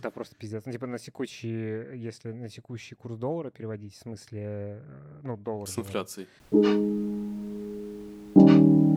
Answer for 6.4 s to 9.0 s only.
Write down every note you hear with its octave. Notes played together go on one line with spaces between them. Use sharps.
G#3 D#4 G#4
D#3 G3 C#4